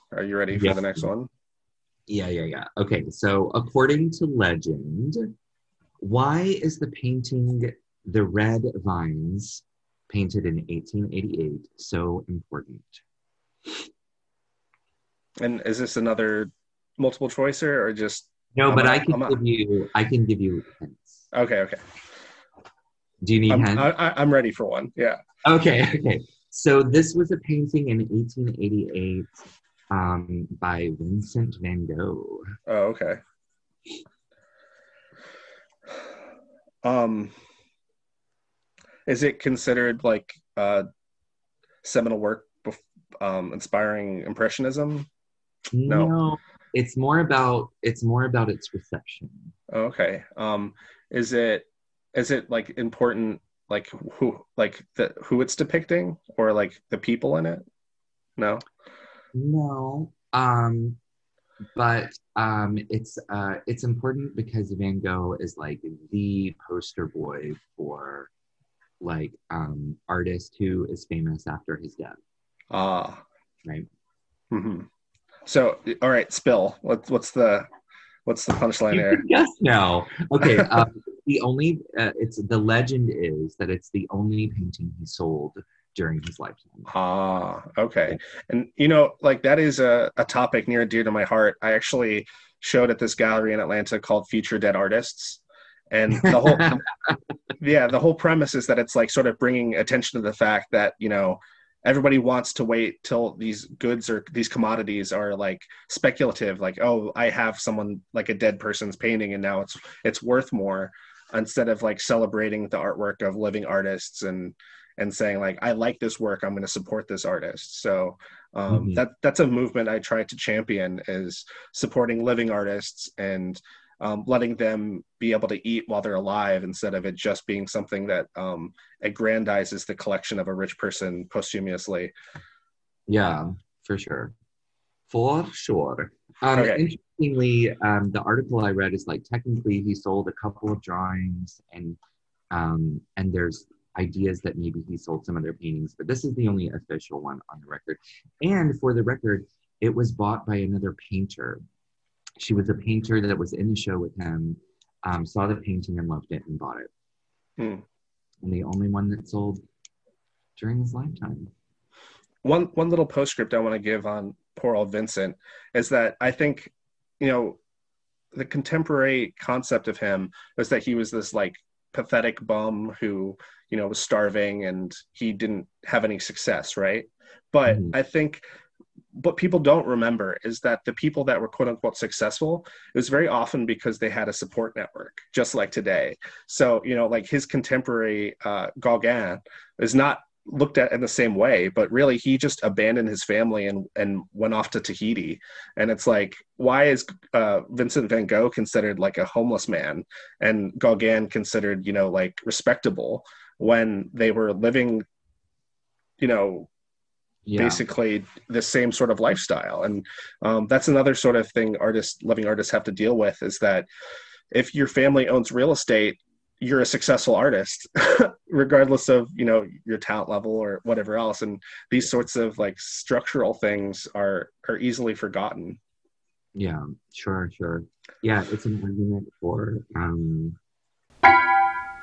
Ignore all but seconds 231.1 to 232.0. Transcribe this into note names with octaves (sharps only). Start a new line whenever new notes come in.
G5 B5 F6 G#6 B6 C#7